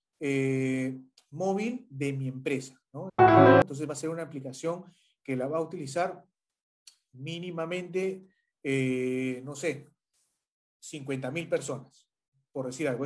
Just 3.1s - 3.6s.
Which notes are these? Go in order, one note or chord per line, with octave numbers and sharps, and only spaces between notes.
A2 F#4
E4
E3 C#4
C4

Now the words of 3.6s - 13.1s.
Entonces va a ser una aplicación que la va a utilizar mínimamente, eh, no sé, 50 mil personas, por decir algo.